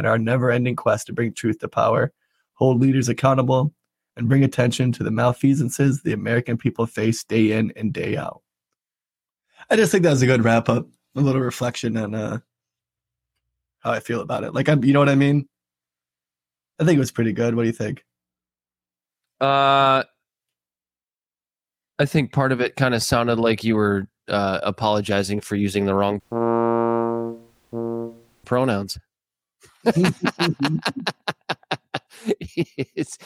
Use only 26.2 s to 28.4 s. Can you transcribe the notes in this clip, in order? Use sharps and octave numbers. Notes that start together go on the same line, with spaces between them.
A#2
A#2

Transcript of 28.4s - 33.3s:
pronouns. it's,